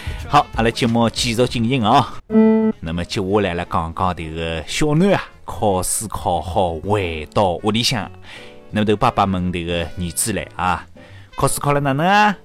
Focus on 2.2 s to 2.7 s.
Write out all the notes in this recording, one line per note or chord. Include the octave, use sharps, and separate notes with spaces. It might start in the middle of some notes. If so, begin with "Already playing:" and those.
A3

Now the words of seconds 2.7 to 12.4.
那么接下来来讲讲这个小囡啊，考试考好回到屋里向，那么这个爸爸问这个儿子来啊，考试考了哪能啊？